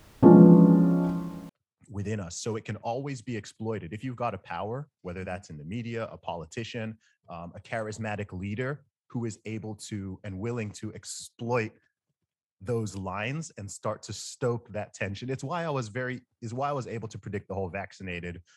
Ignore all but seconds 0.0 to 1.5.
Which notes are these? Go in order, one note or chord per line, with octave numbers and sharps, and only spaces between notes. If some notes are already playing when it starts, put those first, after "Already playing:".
E3 F3 G#3 B3 C#4 D4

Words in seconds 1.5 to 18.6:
within us. So it can always be exploited. If you've got a power whether that's in the media a politician um, a charismatic leader who is able to and willing to exploit those lines and start to stoke that tension it's why i was very is why i was able to predict the whole vaccinated